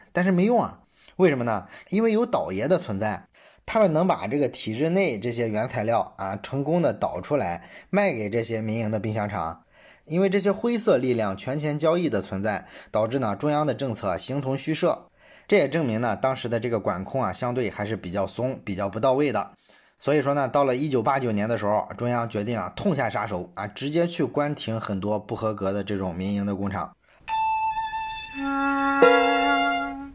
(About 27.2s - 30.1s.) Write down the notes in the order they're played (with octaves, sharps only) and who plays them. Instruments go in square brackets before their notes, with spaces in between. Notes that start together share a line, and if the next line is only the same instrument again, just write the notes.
[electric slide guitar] A5
[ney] C#4
[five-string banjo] A#4 B4 [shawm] F5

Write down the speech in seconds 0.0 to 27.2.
但是没用啊。为什么呢？因为有倒爷的存在，他们能把这个体制内这些原材料啊，成功的倒出来卖给这些民营的冰箱厂。因为这些灰色力量权钱交易的存在，导致呢中央的政策形同虚设。这也证明呢，当时的这个管控啊，相对还是比较松、比较不到位的。所以说呢，到了一九八九年的时候，中央决定啊，痛下杀手啊，直接去关停很多不合格的这种民营的工厂。